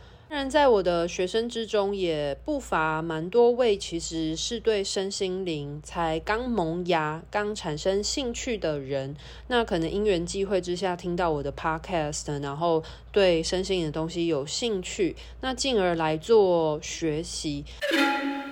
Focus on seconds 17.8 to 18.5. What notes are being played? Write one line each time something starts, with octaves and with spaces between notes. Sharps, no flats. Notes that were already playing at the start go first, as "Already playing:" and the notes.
D5
C#5
E4
C#4